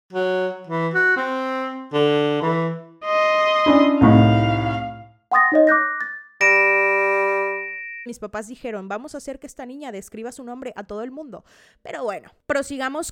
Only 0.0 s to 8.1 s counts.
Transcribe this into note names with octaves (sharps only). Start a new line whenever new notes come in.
F#3
E3
F#4
C4
D3
E3
D#5 C6
C#4 D4 E4
C2 A2 D#4 F5
F#5 G5 C6 D#6 A6 A#6
D#4 C#5 D#5
D6 F#6 G6 A#6
A6
G3 A#6 D7 E7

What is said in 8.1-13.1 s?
Mis papás dijeron, vamos a hacer que esta niña describa su nombre a todo el mundo. Pero bueno, prosigamos